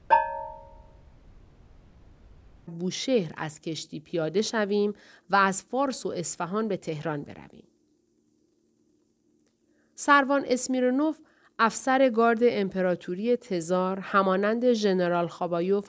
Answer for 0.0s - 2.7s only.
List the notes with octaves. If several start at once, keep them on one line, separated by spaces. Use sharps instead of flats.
C#5 D#5 A5 A#5